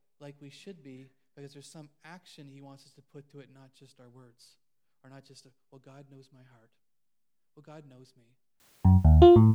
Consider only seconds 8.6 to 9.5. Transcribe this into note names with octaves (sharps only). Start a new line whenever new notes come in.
F#2
D#2
F4
A2